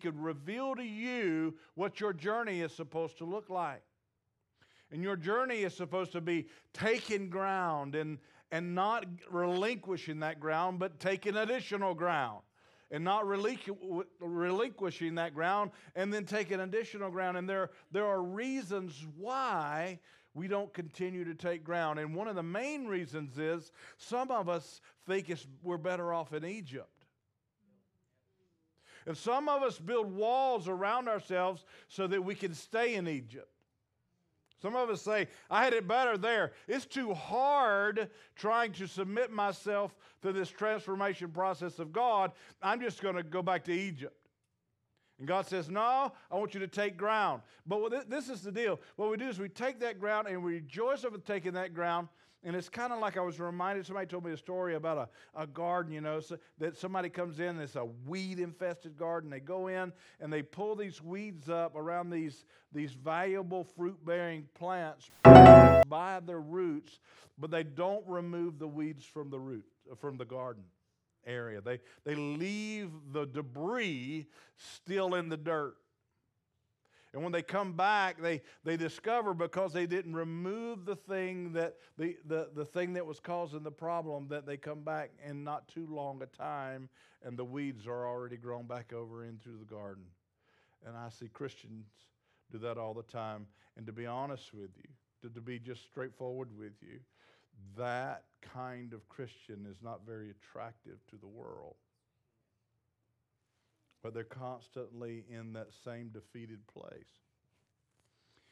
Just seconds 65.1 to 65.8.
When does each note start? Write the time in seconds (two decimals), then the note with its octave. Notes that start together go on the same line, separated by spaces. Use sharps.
65.25 E2 C3 F#3 C4 E5
65.35 F#5
65.46 E5